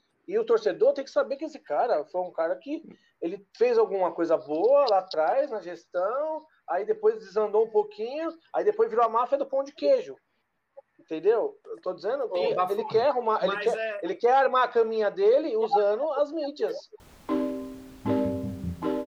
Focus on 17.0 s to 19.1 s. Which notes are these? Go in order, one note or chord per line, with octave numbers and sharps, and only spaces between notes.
C4 D#4 G4 A#4 D5
G#2 G#3 C4 D#4 G4 A#4 D5
G2 G3
G2 G3
F2 F3
C4 D#4 G4 A#4 D5